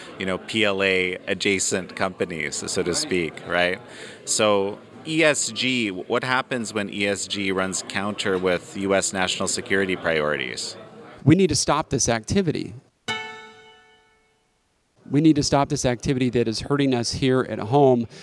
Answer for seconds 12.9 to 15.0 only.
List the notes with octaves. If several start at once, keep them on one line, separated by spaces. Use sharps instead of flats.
A4 F#5